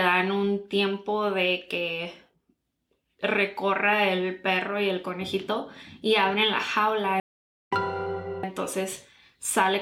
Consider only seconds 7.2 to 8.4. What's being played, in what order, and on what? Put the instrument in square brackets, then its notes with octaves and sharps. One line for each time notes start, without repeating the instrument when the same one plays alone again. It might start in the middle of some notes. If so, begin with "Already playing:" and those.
[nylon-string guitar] F#2 F3 B4 [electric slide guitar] G4 [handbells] B5 F6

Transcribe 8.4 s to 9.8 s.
Entonces sale